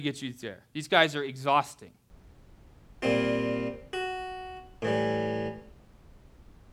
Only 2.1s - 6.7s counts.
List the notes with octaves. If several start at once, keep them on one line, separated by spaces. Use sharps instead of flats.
A#2 G3 C4 F4
F#4
A2 E3 G3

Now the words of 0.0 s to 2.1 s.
get you there. These guys are exhausting.